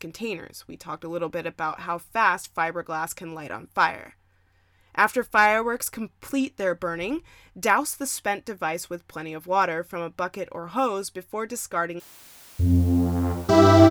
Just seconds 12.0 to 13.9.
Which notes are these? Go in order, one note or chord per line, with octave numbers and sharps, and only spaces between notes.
F2
G2 E4 G4 E5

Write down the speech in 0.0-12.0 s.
containers. We talked a little bit about how fast fiberglass can light on fire. After fireworks complete their burning, douse the spent device with plenty of water from a bucket or hose before discarding